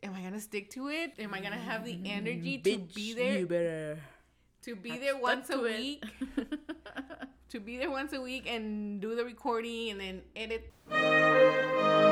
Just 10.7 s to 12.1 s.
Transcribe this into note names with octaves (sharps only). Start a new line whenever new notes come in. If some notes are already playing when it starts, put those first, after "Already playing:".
D#3 C4 D#5
C5
D#3 G#3 C4 D#5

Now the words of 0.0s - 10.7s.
am I gonna stick to it? Am I gonna have the mm-hmm. energy to Bitch, be there? You better. to be I've there once a week to be there once a week and do the recording and then edit